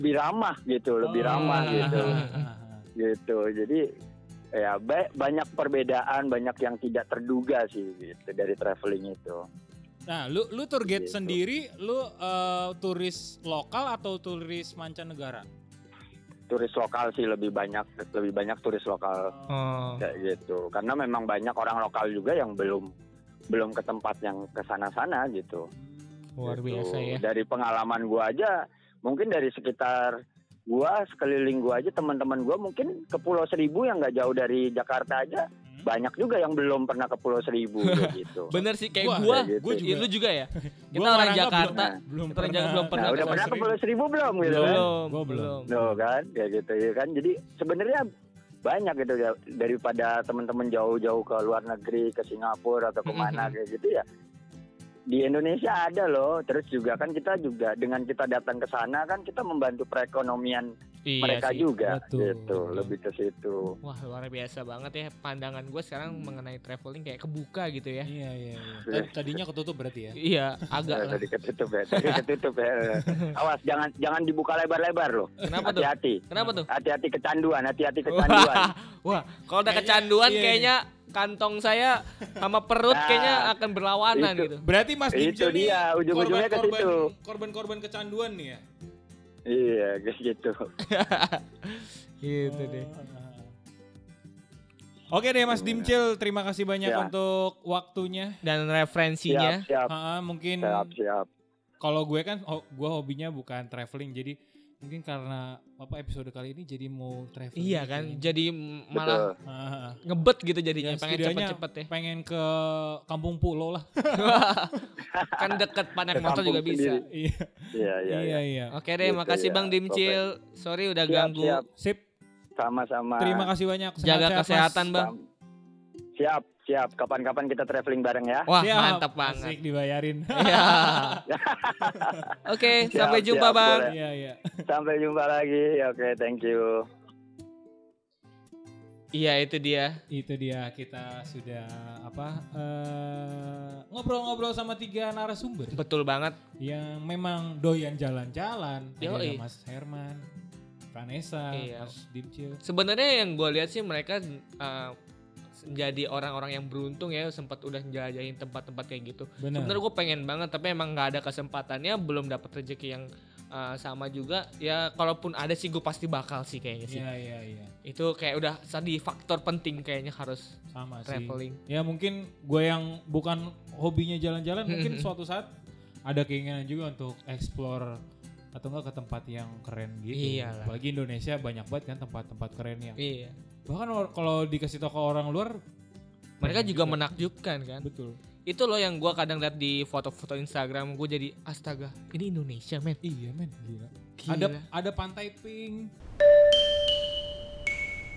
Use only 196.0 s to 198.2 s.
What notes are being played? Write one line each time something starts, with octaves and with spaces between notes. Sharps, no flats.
D5
G7
F#7
C#7